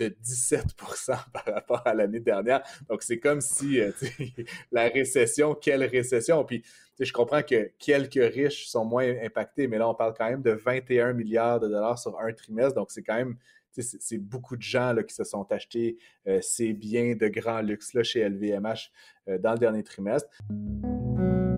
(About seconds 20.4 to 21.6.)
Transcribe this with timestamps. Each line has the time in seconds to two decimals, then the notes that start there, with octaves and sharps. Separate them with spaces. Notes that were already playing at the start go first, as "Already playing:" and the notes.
Already playing: G#2
20.50 G#3
20.67 C#2
20.83 B3
21.00 B2
21.16 C#2 F#3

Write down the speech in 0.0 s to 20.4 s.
de 17 par rapport à l'année dernière. Donc, c'est comme si euh, la récession, quelle récession? Puis, je comprends que quelques riches sont moins impactés, mais là, on parle quand même de 21 milliards de dollars sur un trimestre, donc c'est quand même c'est beaucoup de gens là, qui se sont achetés ces biens de grand luxe-là chez LVMH dans le dernier trimestre.